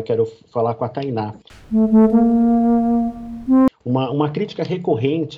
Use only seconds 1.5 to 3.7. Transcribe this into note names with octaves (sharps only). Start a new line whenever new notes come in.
A3
A3
A#3
C4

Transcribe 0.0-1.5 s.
quero falar com a Tainá.